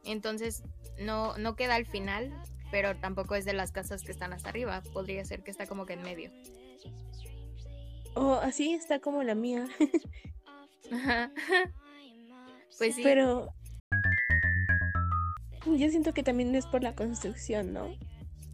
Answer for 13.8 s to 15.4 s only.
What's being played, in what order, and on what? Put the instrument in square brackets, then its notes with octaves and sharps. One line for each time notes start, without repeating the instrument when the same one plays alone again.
[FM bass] G2 [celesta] G#6
[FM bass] F#2 [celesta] A6
[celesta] C7
B6
[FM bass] E2 [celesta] A#6
[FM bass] F2 [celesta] A6
[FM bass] F#2
[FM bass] F2 [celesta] G#6
[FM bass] F2
[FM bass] F2 [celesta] E6
[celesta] D#6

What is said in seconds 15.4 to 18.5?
yo siento que también es por la construcción, ¿no?